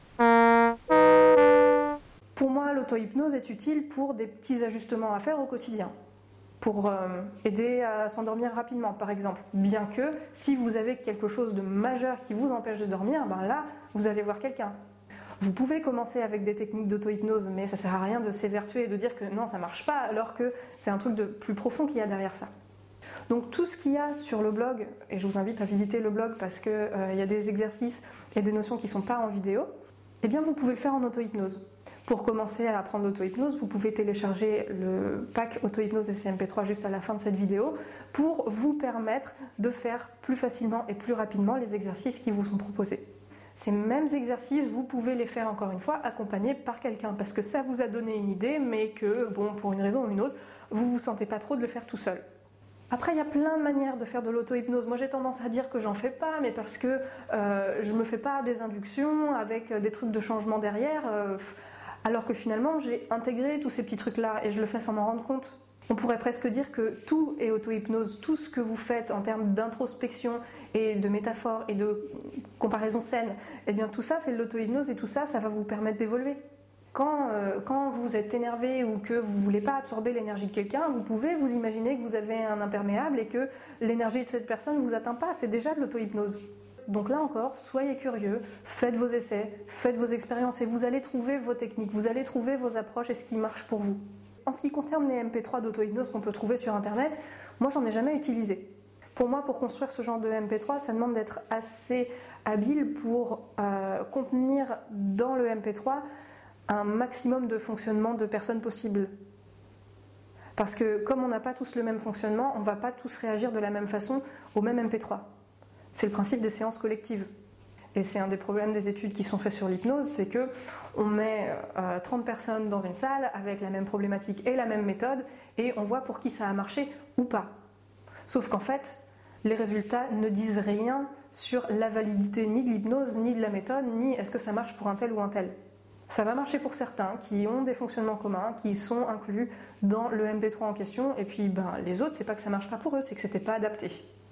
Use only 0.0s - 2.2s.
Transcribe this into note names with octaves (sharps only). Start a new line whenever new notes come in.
A#3
D#4 B4
D4